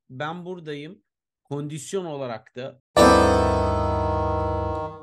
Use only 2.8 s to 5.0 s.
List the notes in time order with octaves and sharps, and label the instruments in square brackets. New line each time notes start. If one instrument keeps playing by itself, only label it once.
[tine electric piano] D2 G2 [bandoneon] D#3 [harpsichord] B3 E4 A4 [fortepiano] C4 D5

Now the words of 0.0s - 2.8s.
ben buradayım kondisyon olarak da